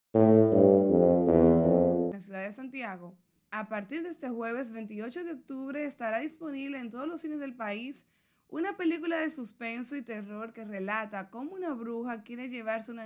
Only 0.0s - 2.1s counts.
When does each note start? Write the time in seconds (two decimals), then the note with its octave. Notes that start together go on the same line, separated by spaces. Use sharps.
0.15 A2
0.52 G2
0.89 F2
1.27 E2
1.64 F2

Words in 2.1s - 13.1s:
la ciudad de Santiago. A partir de este jueves 28 de octubre estará disponible en todos los cines del país una película de suspenso y terror que relata cómo una bruja quiere llevarse a una